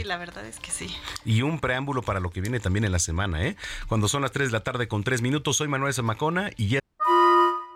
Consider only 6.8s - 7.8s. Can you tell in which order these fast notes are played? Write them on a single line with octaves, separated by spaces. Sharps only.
D#5 B5 F4